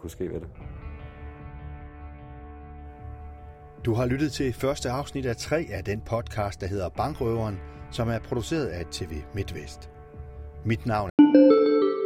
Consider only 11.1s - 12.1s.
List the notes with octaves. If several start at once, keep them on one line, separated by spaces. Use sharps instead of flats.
D4
C5
A4
A4
G4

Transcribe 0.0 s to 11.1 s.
kunne ske ved det. Du har lyttet til første afsnit af tre af den podcast, der hedder Bankrøveren, som er produceret af TV MidtVest. Mit navn